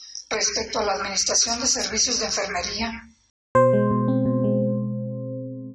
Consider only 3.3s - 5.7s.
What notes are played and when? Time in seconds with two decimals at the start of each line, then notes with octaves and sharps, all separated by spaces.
3.55 B2 C5
3.73 G#3
3.91 B2
4.08 C4
4.26 B2
4.44 G#3